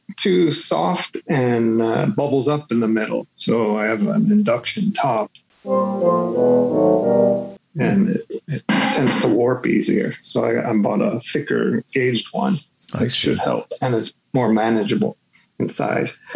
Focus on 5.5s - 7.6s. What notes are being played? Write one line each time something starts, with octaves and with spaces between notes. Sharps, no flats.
A#2 G3 C4 C5
A2 F3 A#3 C5
E2 B2 G#3 B3 B4
G#2 D#3 F#3 A3 C4
E2 B2 G3 A#4